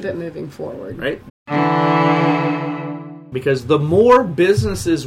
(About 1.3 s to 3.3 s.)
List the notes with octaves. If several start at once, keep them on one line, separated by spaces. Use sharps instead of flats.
D3 E3